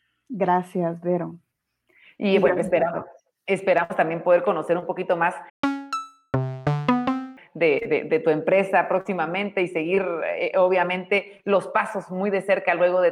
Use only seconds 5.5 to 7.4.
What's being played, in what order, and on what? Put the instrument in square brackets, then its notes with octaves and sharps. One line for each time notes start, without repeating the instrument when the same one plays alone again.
[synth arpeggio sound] C#4
E6
C3
D3
B3
C4